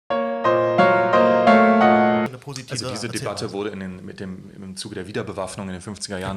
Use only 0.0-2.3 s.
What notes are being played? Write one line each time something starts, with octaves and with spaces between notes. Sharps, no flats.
A#3 C#5
A#2 C5 D#5
F#3 C#5 F5
A#3 C5 D#5
A3 C#5 F5
A#2 D#5 F#5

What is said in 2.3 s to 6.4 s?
eine positive Also diese Debatte wurde in den, mit dem, im Zuge der Wiederbewaffnung in den 50er Jahren